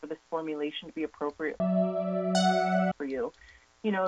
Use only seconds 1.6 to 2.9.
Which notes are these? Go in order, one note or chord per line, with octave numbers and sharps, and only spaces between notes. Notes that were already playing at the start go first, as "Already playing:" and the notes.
Already playing: F#3 D5 E5
F#5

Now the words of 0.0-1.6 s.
for this formulation to be appropriate